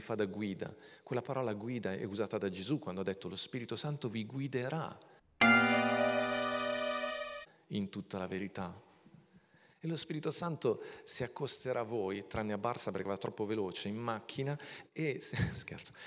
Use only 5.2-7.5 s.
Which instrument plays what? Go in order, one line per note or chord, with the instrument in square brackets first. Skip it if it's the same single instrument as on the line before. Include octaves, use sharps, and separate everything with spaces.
[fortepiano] A#2 [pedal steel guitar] B3 G4 [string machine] D5 D#5 [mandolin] F5